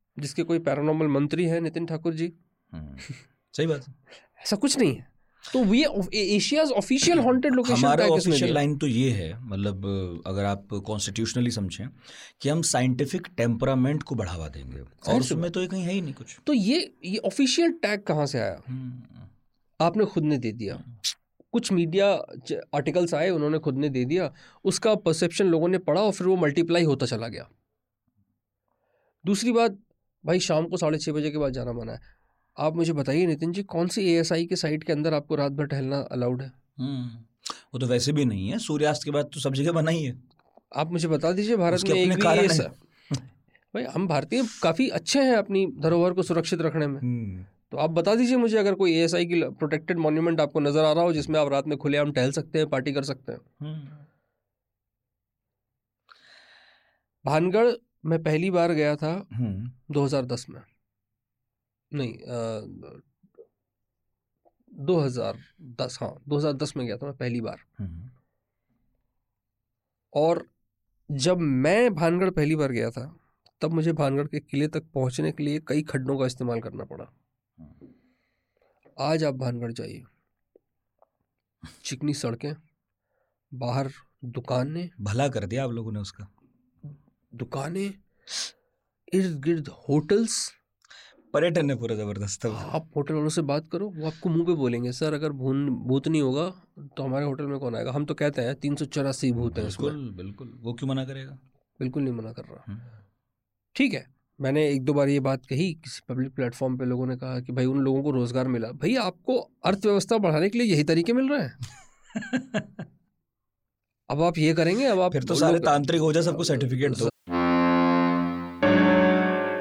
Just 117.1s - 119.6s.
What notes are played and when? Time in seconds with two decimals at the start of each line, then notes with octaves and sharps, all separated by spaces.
117.29 F2
118.63 G#2 F#3 D4 C#5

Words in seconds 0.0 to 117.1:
जिसके कोई पैरानॉर्मल मंत्री है नितिन ठाकुर जी? हम्म, सही बात है। ऐसा कुछ नहीं है। तो ये एशियाज ऑफिशियल हॉन्टेड लोकेशन हमारा ऑफिशियल लाइन तो ये है मतलब अगर आप कॉन्स्टिट्यूशनली समझें कि हम साइंटिफिक टेम्परामेंट को बढ़ावा देंगे। और उसमें तो ये कहीं है ही नहीं कुछ। तो ये ये ऑफिशियल टैग कहाँ से आया? हम्म, आपने खुद ने दे दिया। कुछ मीडिया आर्टिकल्स आए उन्होंने खुद ने दे दिया। उसका परसेप्शन लोगों ने पढ़ा और फिर वो मल्टीप्लाई होता चला गया। दूसरी बात भाई शाम को साढ़े छः बजे के बाद जाना मना है। आप मुझे बताइए नितिन जी कौन सी ए के साइट के अंदर आपको रात भर टहलना अलाउड है? हम्म, वो तो वैसे भी नहीं है सूर्यास्त के बाद तो सब जगह बना ही है। आप मुझे बता दीजिए भारत में एक भी भाई हम भारतीय काफ़ी अच्छे हैं अपनी धरोहर को सुरक्षित रखने में। हम्म, तो आप बता दीजिए मुझे अगर कोई ए की प्रोटेक्टेड मॉन्यूमेंट आपको नज़र आ रहा हो जिसमें आप रात में खुलेआम टहल सकते हैं पार्टी कर सकते हैं। हम्म, भानगढ़ मैं पहली बार गया था हम्म, 2010 में। नहीं दो हज़ार दस हाँ 2010 में गया था मैं पहली बार। हम्म, और जब मैं भानगढ़ पहली बार गया था तब मुझे भानगढ़ के किले तक पहुँचने के लिए कई खड्डों का इस्तेमाल करना पड़ा। आज आप भानगढ़ जाइए। चिकनी सड़कें बाहर दुकानें। भला कर दिया आप लोगों ने उसका। दुकानें इर्द गिर्द होटल्स। पर्यटन है पूरा ज़बरदस्त है आप होटल वालों से बात करो वो आपको मुँह पे बोलेंगे सर अगर भून भूत नहीं होगा तो हमारे होटल में कौन आएगा? हम तो कहते हैं तीन सौ चौरासी भूत हैं बिल्कुल बिल्कुल। वो क्यों मना करेगा? बिल्कुल नहीं मना कर रहा। हम्म, ठीक है मैंने एक दो बार ये बात कही किसी पब्लिक प्लेटफॉर्म पे लोगों ने कहा कि भाई उन लोगों को रोज़गार मिला। भाई आपको अर्थव्यवस्था बढ़ाने के लिए यही तरीके मिल रहे हैं। अब आप ये करेंगे अब आप फिर तो सारे तांत्रिक हो जाए सबको सर्टिफिकेट दो